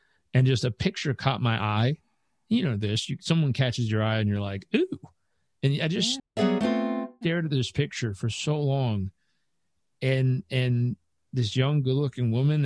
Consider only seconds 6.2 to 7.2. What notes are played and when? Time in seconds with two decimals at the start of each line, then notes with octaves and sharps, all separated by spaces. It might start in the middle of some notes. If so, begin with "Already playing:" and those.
6.37 F#3 G3 B3 G#4 D5 E5
6.61 A3 B3 C4 F4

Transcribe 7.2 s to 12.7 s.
stared at this picture for so long. And, and this young, good looking woman.